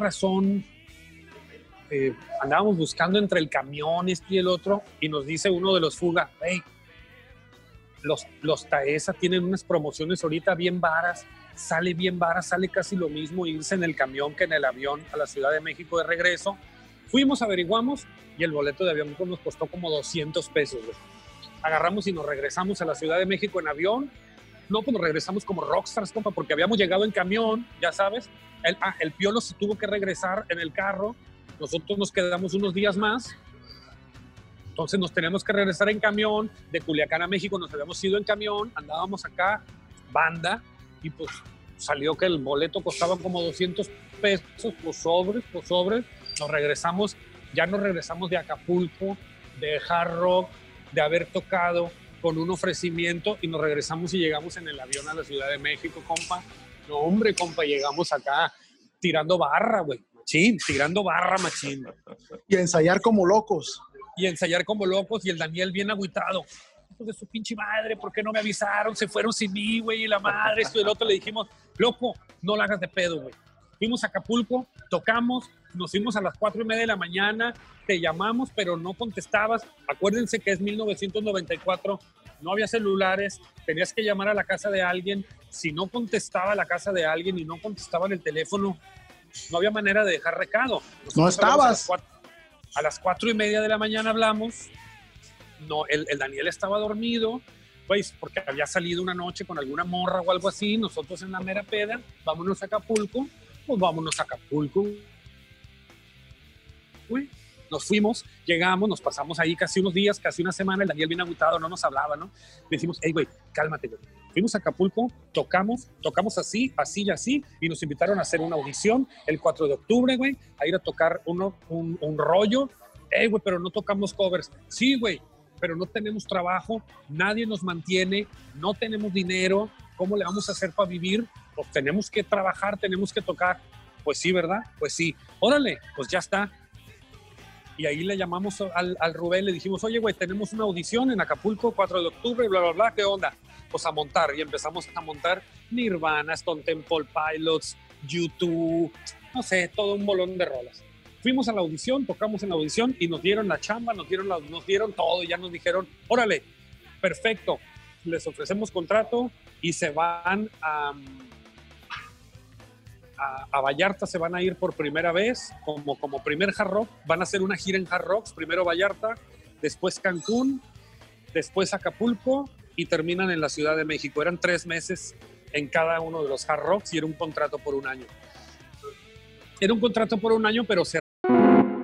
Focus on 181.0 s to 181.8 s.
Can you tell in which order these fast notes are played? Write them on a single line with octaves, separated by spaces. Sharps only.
F#4 B3 F4 G#3 C4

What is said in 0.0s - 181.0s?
razón, eh, andábamos buscando entre el camión este y el otro y nos dice uno de los fuga, hey, los, los Taesa tienen unas promociones ahorita bien varas, sale bien varas, sale casi lo mismo irse en el camión que en el avión a la Ciudad de México de regreso. Fuimos, averiguamos y el boleto de avión nos costó como 200 pesos. Agarramos y nos regresamos a la Ciudad de México en avión. No, pues nos regresamos como rockstars, compa, porque habíamos llegado en camión, ya sabes. El, ah, el Piolo se tuvo que regresar en el carro. Nosotros nos quedamos unos días más. Entonces nos teníamos que regresar en camión. De Culiacán a México nos habíamos ido en camión. Andábamos acá, banda, y pues salió que el boleto costaba como 200 pesos, pues sobres, pues sobres. Nos regresamos, ya nos regresamos de Acapulco, de Hard Rock, de haber tocado con un ofrecimiento y nos regresamos y llegamos en el avión a la Ciudad de México, compa. No, hombre, compa, llegamos acá tirando barra, güey. Machín, tirando barra, machín. Y ensayar como locos. Y ensayar como locos y el Daniel bien agüitado. De su pinche madre, ¿por qué no me avisaron? Se fueron sin mí, güey, y la madre, esto y el otro. Le dijimos, loco, no la hagas de pedo, güey. Fuimos a Acapulco, tocamos, nos fuimos a las cuatro y media de la mañana, te llamamos, pero no contestabas. Acuérdense que es 1994, no había celulares, tenías que llamar a la casa de alguien. Si no contestaba la casa de alguien y no contestaban el teléfono, no había manera de dejar recado. No Nosotros hablamos estabas. A las, cuatro, a las cuatro y media de la mañana hablamos. No, el, el Daniel estaba dormido, pues porque había salido una noche con alguna morra o algo así. Nosotros en la mera peda, vámonos a Acapulco, pues vámonos a Acapulco. Uy, nos fuimos, llegamos, nos pasamos ahí casi unos días, casi una semana. El Daniel bien agüitado, no nos hablaba, ¿no? Le decimos, hey, güey, cálmate, güey. Fuimos a Acapulco, tocamos, tocamos así, así y así, y nos invitaron a hacer una audición el 4 de octubre, güey, a ir a tocar uno, un, un rollo. Hey, güey, pero no tocamos covers. Sí, güey, pero no tenemos trabajo, nadie nos mantiene, no tenemos dinero, ¿cómo le vamos a hacer para vivir? Pues tenemos que trabajar, tenemos que tocar. Pues sí, ¿verdad? Pues sí. Órale, pues ya está. Y ahí le llamamos al, al Rubén, le dijimos, oye, güey, tenemos una audición en Acapulco, 4 de octubre, bla, bla, bla, ¿qué onda? Pues a montar. Y empezamos a montar Nirvana, Stone Temple Pilots, YouTube, no sé, todo un bolón de rolas. Fuimos a la audición, tocamos en la audición y nos dieron la chamba, nos dieron, la- nos dieron todo y ya nos dijeron, órale, perfecto, les ofrecemos contrato y se van a, a, Vallarta, se van a ir por primera vez como, como primer hard rock, van a hacer una gira en hard rocks, primero Vallarta, después Cancún, después Acapulco y terminan en la Ciudad de México. Eran tres meses en cada uno de los hard rocks y era un contrato por un año. Era un contrato por un año, pero se